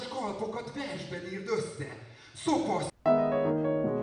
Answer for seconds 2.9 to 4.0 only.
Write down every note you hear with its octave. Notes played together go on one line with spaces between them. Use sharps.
D#3 G#3 B3 D#4 E5
D#5
C#5
D#3 A#3 D#4
C#5
B2 G#3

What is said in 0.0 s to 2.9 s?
skalpokat versben írd össze. Szopas,